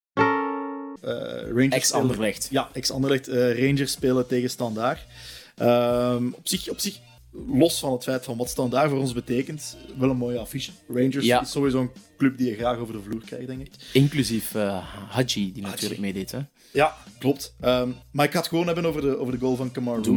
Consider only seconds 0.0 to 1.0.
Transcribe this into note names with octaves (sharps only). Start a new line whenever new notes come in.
C#4 A4 A#4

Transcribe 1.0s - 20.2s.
Rangers Ex-Anderlecht. Ja, ex-Anderlecht. Rangers spelen tegen Standaard. Ehm, op, zich, op zich, los van het feit van wat Standaard voor ons betekent, wel een mooie affiche. Rangers Ja. is sowieso een club die je graag over de vloer krijgt, denk ik. Inclusief eh Hadji, die natuurlijk meedeed. Hè? Ja, klopt. Ehm, maar ik ga het gewoon hebben over de, over de goal van Kamar Doe